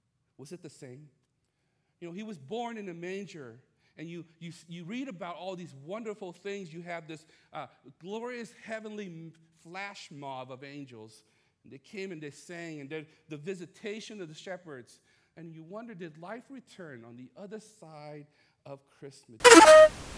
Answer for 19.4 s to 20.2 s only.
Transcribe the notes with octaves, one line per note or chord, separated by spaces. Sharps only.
B4
A#4
E4
A5
D#5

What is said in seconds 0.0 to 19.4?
Was it the same? You know, he was born in a manger and you, you, you read about all these wonderful things. You have this uh, glorious heavenly flash mob of angels. And they came and they sang, and the visitation of the shepherds. And you wonder, did life return on the other side of Christmas?